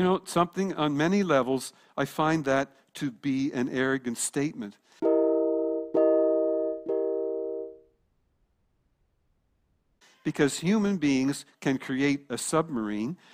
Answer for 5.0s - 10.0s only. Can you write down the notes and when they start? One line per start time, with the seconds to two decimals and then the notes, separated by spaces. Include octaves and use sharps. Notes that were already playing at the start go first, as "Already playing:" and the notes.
5.02 E4 G4 A#4 D#5
5.94 E4 G4 A#4 D#5
6.86 E4 G4 A#4 D#5